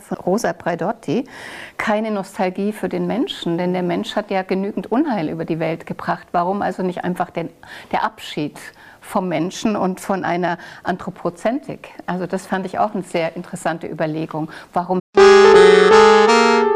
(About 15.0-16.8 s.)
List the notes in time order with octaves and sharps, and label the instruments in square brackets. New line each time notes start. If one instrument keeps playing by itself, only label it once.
[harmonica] G#3 [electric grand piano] G4
[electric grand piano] A4
[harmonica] F#3 [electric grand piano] G#4
[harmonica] G#3 [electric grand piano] A4
[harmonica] A#3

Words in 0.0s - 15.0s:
von Rosa Braidotti, keine Nostalgie für den Menschen, denn der Mensch hat ja genügend Unheil über die Welt gebracht. Warum also nicht einfach den, der Abschied vom Menschen und von einer Anthropozentrik. Also das fand ich auch eine sehr interessante Überlegung. Warum